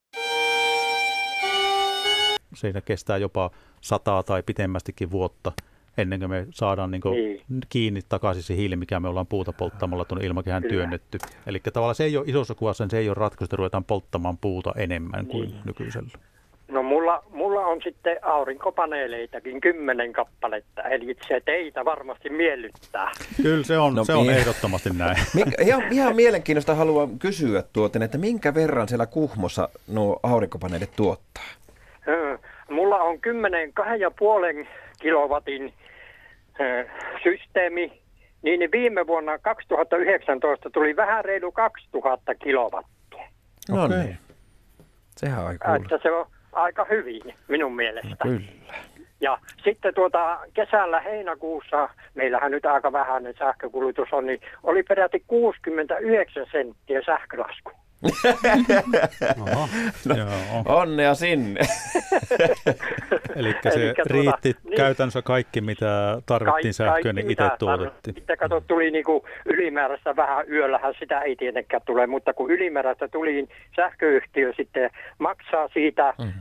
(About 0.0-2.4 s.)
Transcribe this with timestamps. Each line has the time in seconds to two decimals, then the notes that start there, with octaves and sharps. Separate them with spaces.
0.17 A#4 G5
1.42 G4 F#5
2.05 G#4